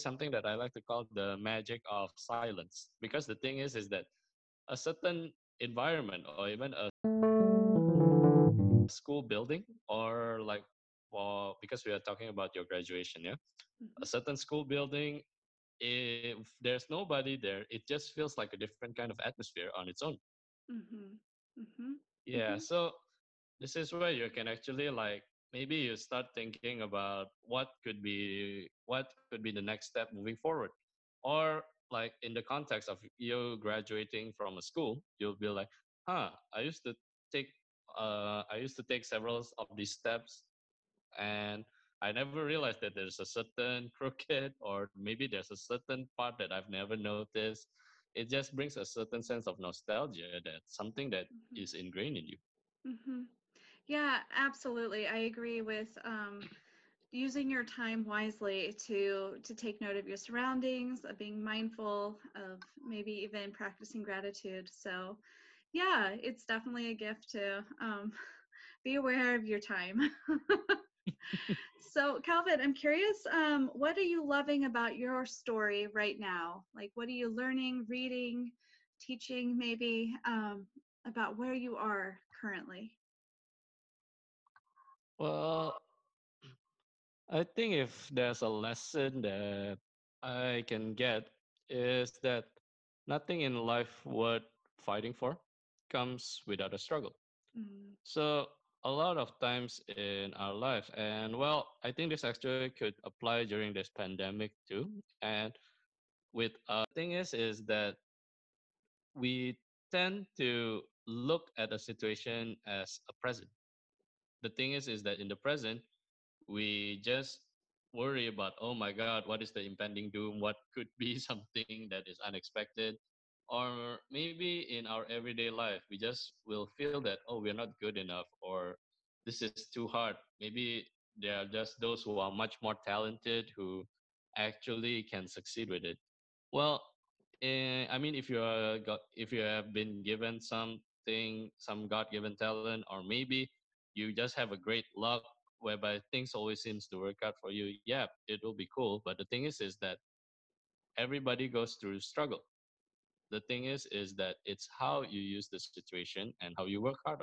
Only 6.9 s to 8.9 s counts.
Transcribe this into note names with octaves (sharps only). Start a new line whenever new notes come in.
A3
A3
G3
E3
F3
D3
E3
D3
D3
E3
A2
G2
A#2